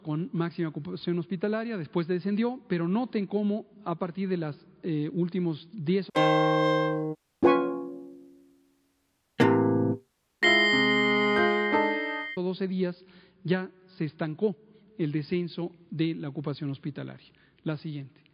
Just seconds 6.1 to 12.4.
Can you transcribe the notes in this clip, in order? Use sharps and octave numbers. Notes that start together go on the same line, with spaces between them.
D#3 C5
C#4 F4 B4 G#5 C#6
A2 C3 E3 A#3
G#3 E4 F4 A#6 C7 G7
C3
F4 G6
D4 D#4 A4